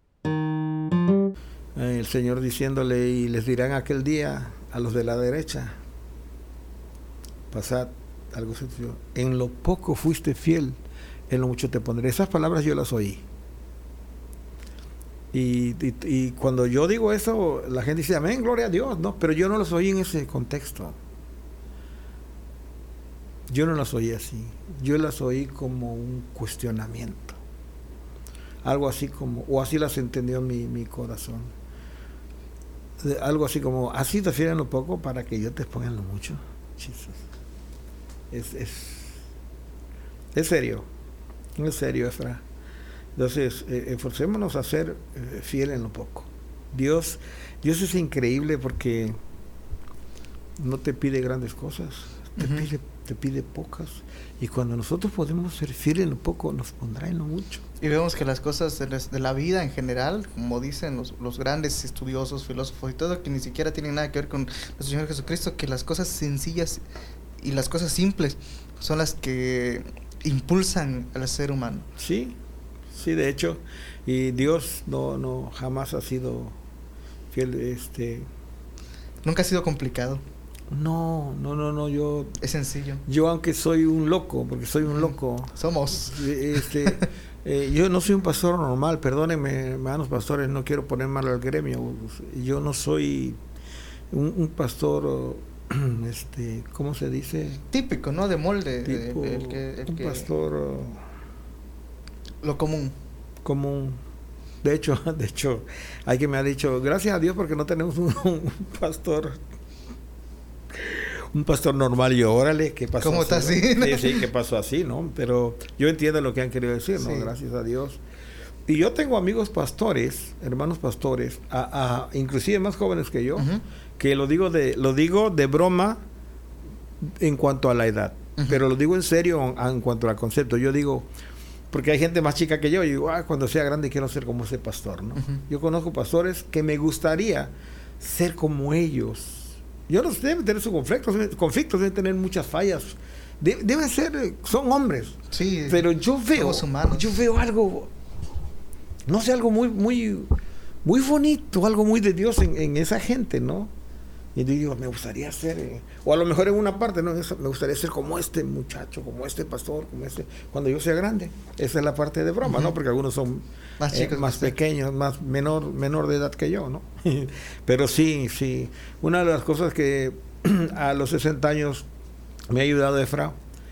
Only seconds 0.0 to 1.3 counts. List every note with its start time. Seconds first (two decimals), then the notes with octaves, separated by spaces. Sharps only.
0.25 D#3
0.91 F3
1.08 G3